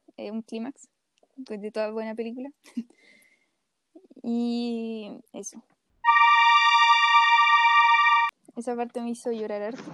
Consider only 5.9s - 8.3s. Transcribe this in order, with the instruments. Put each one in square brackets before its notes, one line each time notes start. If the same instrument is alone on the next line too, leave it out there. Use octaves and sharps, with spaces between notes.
[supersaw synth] A#5 D6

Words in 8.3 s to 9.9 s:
Esa parte me hizo llorar.